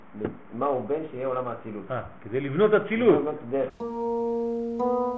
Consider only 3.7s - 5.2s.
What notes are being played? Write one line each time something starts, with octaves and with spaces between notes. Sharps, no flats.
A#3
B3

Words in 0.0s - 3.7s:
מה הוא בן שיהיה עולם האצילות. אה, כדי לבנות אצילות. זאת